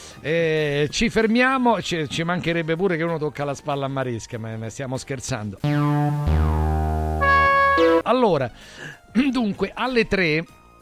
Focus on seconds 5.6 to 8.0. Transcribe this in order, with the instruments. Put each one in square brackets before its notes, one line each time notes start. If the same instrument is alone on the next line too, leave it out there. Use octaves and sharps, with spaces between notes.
[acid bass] D3
D#2
[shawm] C#5
[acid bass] E4 [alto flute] B4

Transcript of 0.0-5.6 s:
Eh, ci fermiamo, ci, ci mancherebbe pure che uno tocca la spalla a Maresca, ma, ma stiamo scherzando.